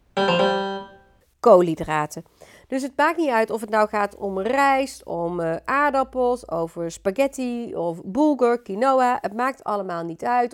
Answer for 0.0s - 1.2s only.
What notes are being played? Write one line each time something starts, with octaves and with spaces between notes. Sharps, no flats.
G3
F3
G3